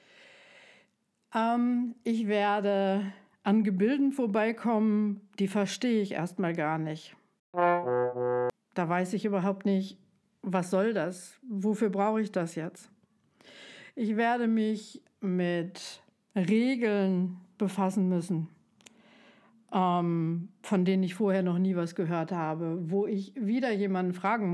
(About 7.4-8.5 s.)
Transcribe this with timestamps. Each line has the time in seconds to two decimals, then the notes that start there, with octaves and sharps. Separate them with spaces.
7.56 F3
7.84 B2
8.14 B2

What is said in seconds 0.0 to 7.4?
Ähm, ich werde an Gebilden vorbeikommen, die verstehe ich erstmal gar nicht.